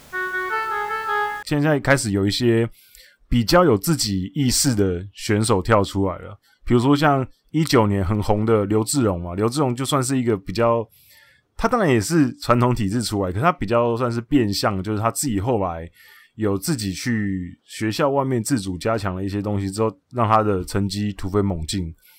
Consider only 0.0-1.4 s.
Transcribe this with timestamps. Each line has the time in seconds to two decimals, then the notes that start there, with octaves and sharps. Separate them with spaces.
0.13 F#4
0.32 F#4
0.51 A4
0.71 G#4
0.89 A4
1.08 G#4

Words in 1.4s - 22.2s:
现在开始有一些比较有自己意识的选手跳出来了，比如说像一九年很红的刘志荣嘛，刘志荣就算是一个比较，他当然也是传统体制出来，可是他比较算是变相，就是他自己后来有自己去学校外面自主加强了一些东西之后，让他的成绩突飞猛进，